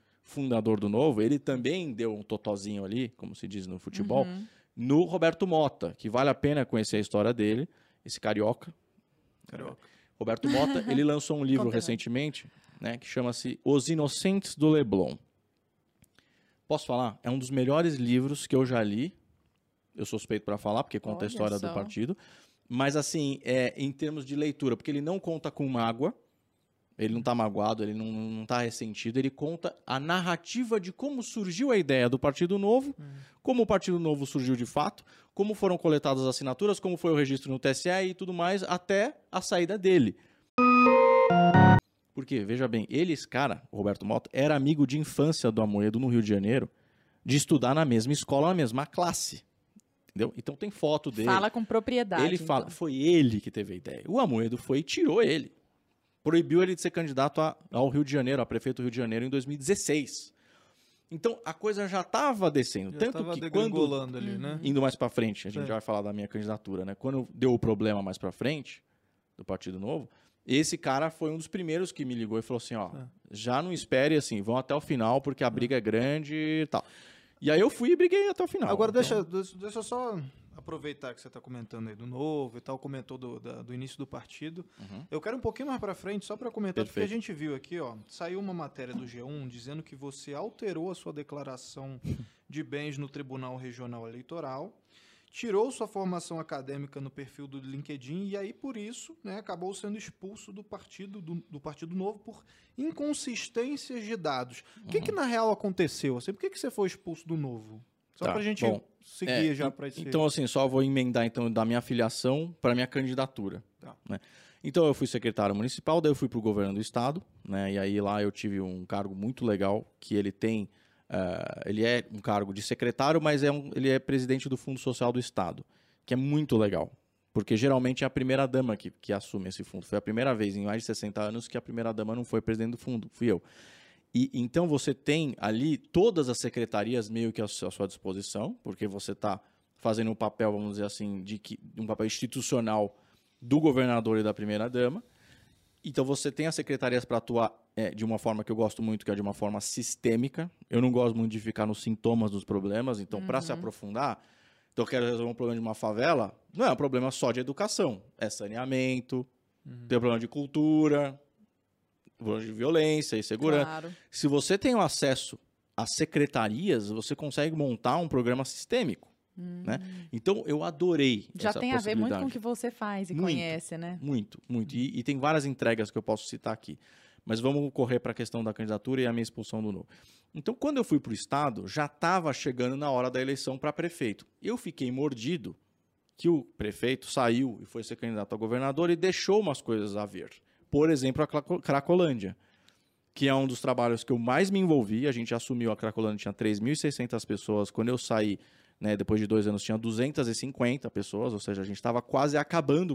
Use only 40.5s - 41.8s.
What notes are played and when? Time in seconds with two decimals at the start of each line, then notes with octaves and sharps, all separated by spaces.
40.58 B3 D#6
40.86 A#4 C5
41.30 F3 F5
41.54 G#2 C#3 F3 F#5 A#5